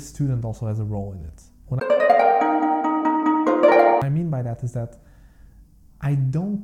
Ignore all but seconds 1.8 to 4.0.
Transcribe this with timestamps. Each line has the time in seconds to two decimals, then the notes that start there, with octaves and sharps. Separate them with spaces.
1.81 C5
1.90 D5
2.00 D#5
2.10 F5
2.19 A#4 G5
2.41 D#4
2.62 D#4
2.84 D#4
3.05 D#4
3.26 D#4
3.47 F4 C5
3.63 D5
3.68 A#4 G5
3.79 F5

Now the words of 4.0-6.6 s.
I mean by that is that I don't